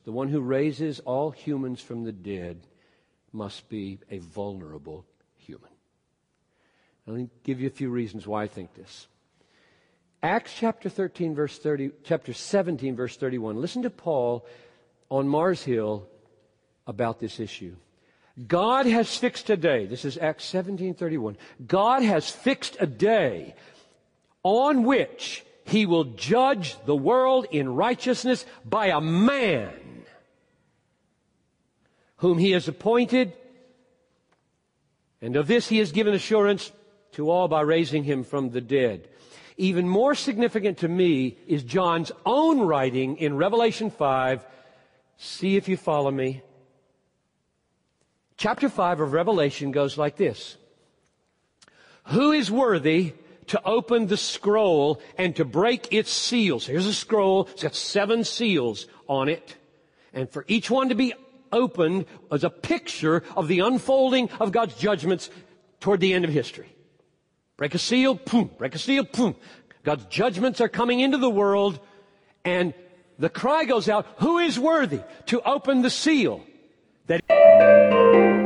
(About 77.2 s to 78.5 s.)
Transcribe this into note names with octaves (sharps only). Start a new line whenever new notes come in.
D5 E5
G#2
C5 D5
G#3 A#4 C5
F4 G4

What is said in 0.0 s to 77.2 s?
the one who raises all humans from the dead, must be a vulnerable human. Let me give you a few reasons why I think this. Acts chapter 13 verse 30, chapter 17 verse 31. Listen to Paul on Mars Hill about this issue. God has fixed a day. This is Acts 17:31. God has fixed a day on which he will judge the world in righteousness by a man whom he has appointed and of this he has given assurance to all by raising him from the dead. Even more significant to me is John's own writing in Revelation 5. See if you follow me. Chapter 5 of Revelation goes like this. Who is worthy to open the scroll and to break its seals? Here's a scroll. It's got seven seals on it. And for each one to be opened as a picture of the unfolding of God's judgments toward the end of history. Break a seal, boom. Break a seal, boom. God's judgments are coming into the world and the cry goes out, who is worthy to open the seal? That